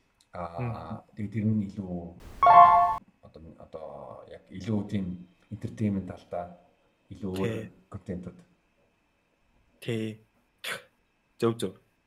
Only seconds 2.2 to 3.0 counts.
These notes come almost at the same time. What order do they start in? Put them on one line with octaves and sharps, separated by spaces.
C#6 F5 A5 C6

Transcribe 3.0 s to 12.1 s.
одоо одоо яг илүү тийм entertainment талдаа илүү Тий. контентууд. Тий. Зөв зөв.